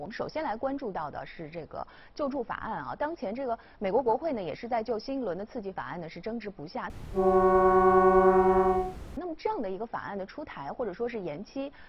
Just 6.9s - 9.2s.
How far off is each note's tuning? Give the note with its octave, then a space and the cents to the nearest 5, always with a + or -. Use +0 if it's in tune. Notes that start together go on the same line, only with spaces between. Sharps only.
F#3 +45 F#4 +0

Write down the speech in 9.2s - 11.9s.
那么这样的一个法案的出台或者说是延期，